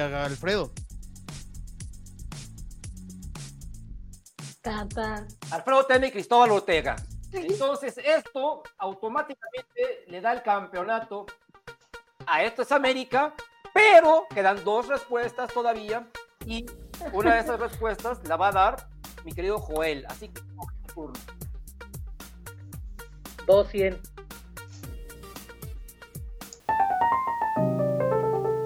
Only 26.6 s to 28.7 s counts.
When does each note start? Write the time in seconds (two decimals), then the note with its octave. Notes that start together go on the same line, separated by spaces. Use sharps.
26.69 A5
26.80 G5
26.90 F#5
27.01 A#5
27.12 C6
27.27 A#5
27.41 A5
27.56 C3 D#3 F#3 D#5
27.79 D5
28.00 C5
28.11 A4
28.23 A4
28.33 G4
28.44 A4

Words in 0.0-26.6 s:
a Alfredo. Alfredo Tena y Cristóbal Ortega. Entonces, esto automáticamente le da el campeonato a esto es América, pero quedan dos respuestas todavía y una de esas respuestas la va a dar mi querido Joel. Así que turno. 200.